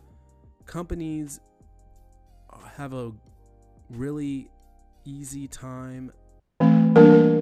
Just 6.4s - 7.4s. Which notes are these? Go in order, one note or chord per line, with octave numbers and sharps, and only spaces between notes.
E3 A3 C4
E3 G3 A#3 D4 A#4
A#4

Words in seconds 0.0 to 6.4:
companies have a really easy time